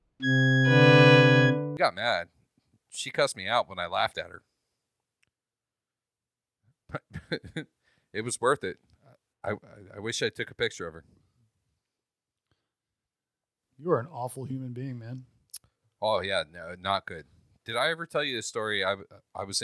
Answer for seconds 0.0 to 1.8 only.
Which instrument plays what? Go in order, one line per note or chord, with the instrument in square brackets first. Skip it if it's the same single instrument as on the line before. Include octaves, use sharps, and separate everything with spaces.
[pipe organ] C3 G#6
[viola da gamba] D3 B4